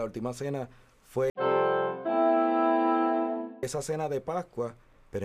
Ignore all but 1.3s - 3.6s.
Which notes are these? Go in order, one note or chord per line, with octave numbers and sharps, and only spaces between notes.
C3 F3 G3 A4 C5 F#5
A3 B3 C4 E4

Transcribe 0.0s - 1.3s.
la última cena fue